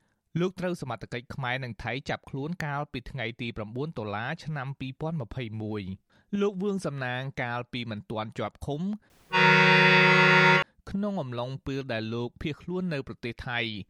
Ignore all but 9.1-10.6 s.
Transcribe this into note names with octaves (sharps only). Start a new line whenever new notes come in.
D#3 F#3 F#4 B4 A#5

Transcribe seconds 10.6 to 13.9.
ក្នុងអំឡុងពេលដែលលោកភៀសខ្លួននៅប្រទេសថៃ